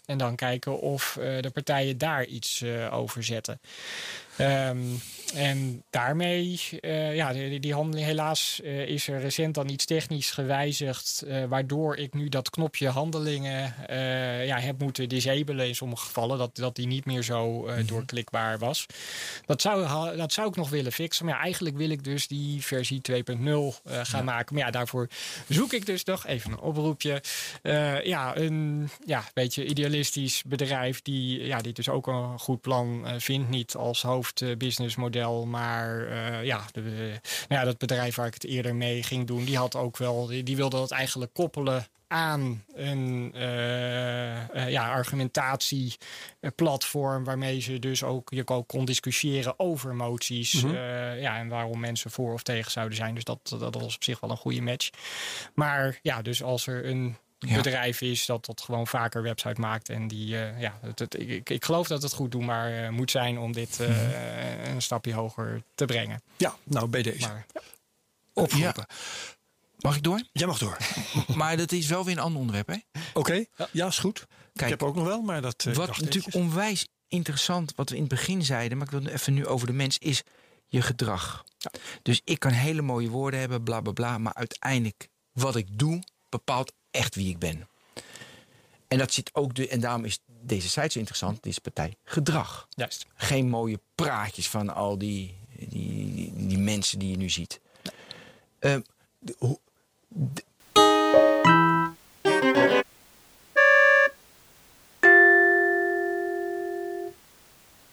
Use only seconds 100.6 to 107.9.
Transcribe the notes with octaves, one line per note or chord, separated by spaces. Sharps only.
D#4 G#4
C#5 D#5
E3 B5 E6 G6
F#3 D#4 G4
C4
G2 B2 C#4
G3 G#3 B3
C#5 D5
F4 G4 F5 A6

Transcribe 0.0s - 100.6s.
En dan kijken of uh, de partijen daar iets uh, over zetten. Um, en daarmee, uh, ja, die, die, handeling helaas uh, is er recent dan iets technisch gewijzigd, uh, waardoor ik nu dat knopje handelingen ja, heb moeten disabelen in sommige gevallen, dat, dat die niet meer zo -hmm. doorklikbaar was. Dat zou, dat zou ik nog willen fixen, maar ja, eigenlijk wil ik dus die versie 2.0 gaan ja. maken. Maar ja, daarvoor zoek ik dus nog even een oproepje. ja, een ja, beetje idealistisch bedrijf die, ja, die dus ook een goed plan vindt, niet als hoofdbusinessmodel maar uh, ja, de, nou ja, dat bedrijf waar ik het eerder mee ging doen, die had ook wel, die, die wilde dat eigenlijk koppelen aan een uh, uh, ja, argumentatieplatform waarmee ze dus ook je kon discussiëren over moties. Mm -hmm. uh, ja, en waarom mensen voor of tegen zouden zijn. Dus dat, dat was op zich wel een goede match. Maar ja, dus als er een ja. bedrijf is dat dat gewoon vaker website maakt. En die, uh, ja, het, het, ik, ik geloof dat het goed doen, maar uh, moet zijn om dit uh, mm. een stapje hoger te brengen. Ja, nou bij deze. Maar, ja. Opgeroepen. Ja. Mag ik door? Jij mag door. maar dat is wel weer een ander onderwerp, hè? Oké, okay. ja. is goed. Kijk, ik heb ook nog wel, maar dat. wat natuurlijk eventjes. onwijs interessant, wat we in het begin zeiden, maar ik wil even nu over de mens, is je gedrag. Ja. Dus ik kan hele mooie woorden hebben, bla bla bla, maar uiteindelijk wat ik doe bepaalt echt wie ik ben. En dat zit ook de, en daarom is deze site zo interessant, deze partij gedrag. Juist. Geen mooie praatjes van al die, die, die, die mensen die je nu ziet. Uh, de, de,